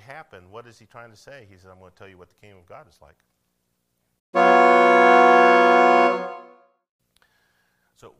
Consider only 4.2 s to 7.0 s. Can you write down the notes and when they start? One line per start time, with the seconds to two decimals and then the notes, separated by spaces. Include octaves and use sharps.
4.35 F#3 B3 F4 C#5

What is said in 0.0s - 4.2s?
happened. What is he trying to say? He said, I'm going to tell you what the kingdom of God is like.